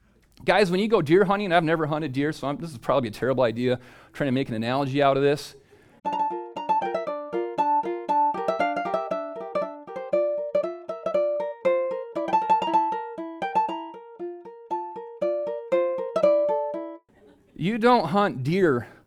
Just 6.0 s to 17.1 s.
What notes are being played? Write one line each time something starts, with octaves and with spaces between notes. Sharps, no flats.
D4 A5
A#5
A5
F4 A#4
D4 A#5
A5
F4 A#4 G5
E5
D4 D5
F4 A#4
D4 A5
F4 A#4
D4 A5
G4 A#4
E5
D4 F5
F5
G4 A#4
E5
D4 E5
G4 A#4
D5
D4 E5
G4 A#4
C5
F4 D5
A#4
D5
F4 E5
A#4 E5
E5
F4 D5
A#4
F4 C5
A#4
E4 D5
G5
A5
A#4
A5
A#5
E4
A5
A#4
E4
A#4 G5
A5
E4 A#5
A#4
F4
A#4
F4 A5
A#4
F4 D5
A#4
F4 C5
A#4
E5
E4 D5
A4
E4